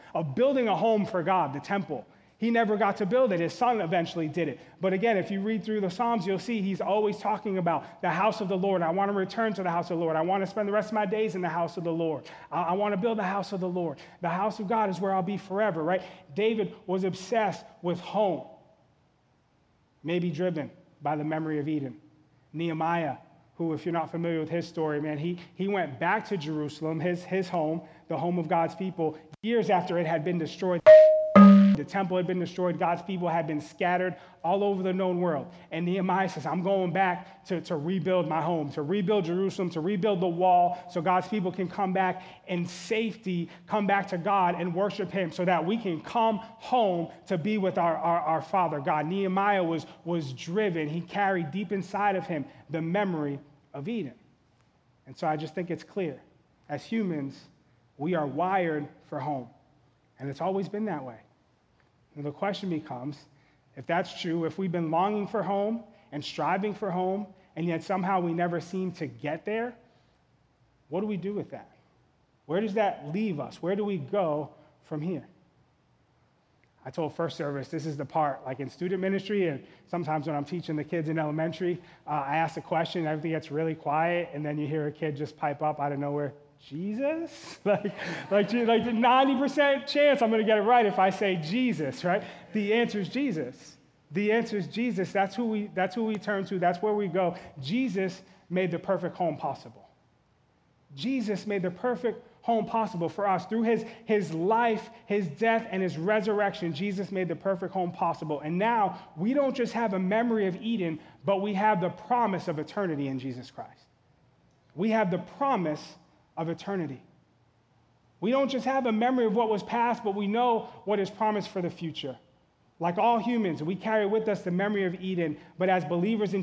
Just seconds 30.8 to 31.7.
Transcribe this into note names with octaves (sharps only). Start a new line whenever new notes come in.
D#5
G3